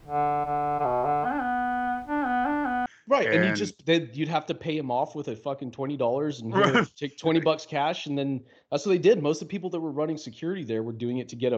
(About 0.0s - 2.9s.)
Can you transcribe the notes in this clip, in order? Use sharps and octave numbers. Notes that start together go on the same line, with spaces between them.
D3
D3
D3
B2
D3
B3
D4
B3
D4
B3
D4
B3